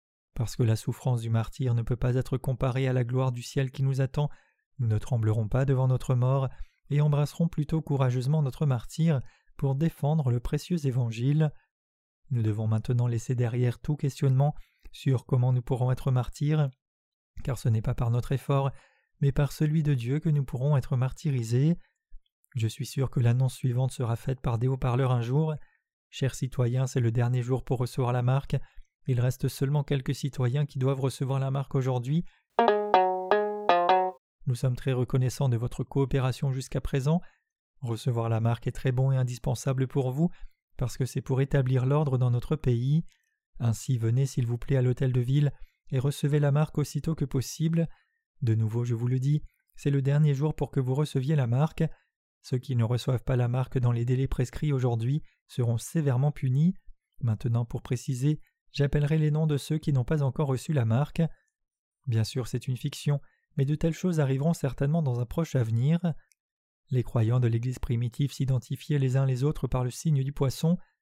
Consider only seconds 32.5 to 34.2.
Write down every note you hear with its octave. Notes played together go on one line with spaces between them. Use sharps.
A#3
G#3
F#3
G#3
F3
F#3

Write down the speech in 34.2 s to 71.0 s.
Nous sommes très reconnaissants de votre coopération jusqu'à présent. Recevoir la marque est très bon et indispensable pour vous, parce que c'est pour établir l'ordre dans notre pays. Ainsi venez s'il vous plaît à l'hôtel de ville et recevez la marque aussitôt que possible. De nouveau, je vous le dis, c'est le dernier jour pour que vous receviez la marque. Ceux qui ne reçoivent pas la marque dans les délais prescrits aujourd'hui seront sévèrement punis. Maintenant, pour préciser, j'appellerai les noms de ceux qui n'ont pas encore reçu la marque. Bien sûr, c'est une fiction, mais de telles choses arriveront certainement dans un proche avenir. Les croyants de l'Église primitive s'identifiaient les uns les autres par le signe du poisson,